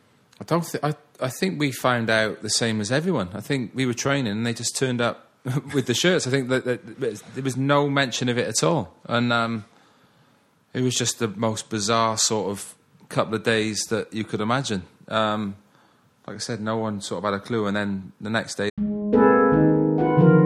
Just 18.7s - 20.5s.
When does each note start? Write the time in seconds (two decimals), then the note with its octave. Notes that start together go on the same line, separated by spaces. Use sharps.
18.78 G#3
19.13 A#3 C4 G#4 A4 B4
19.52 D#3 D#4
19.98 F4 B4 F#5
20.17 D3 D#3 F3 F#3 F4 A#4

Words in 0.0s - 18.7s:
I don't. I I think we found out the same as everyone. I think we were training and they just turned up with the shirts. I think that, that there was no mention of it at all, and um, it was just the most bizarre sort of couple of days that you could imagine. Um, like I said, no one sort of had a clue, and then the next day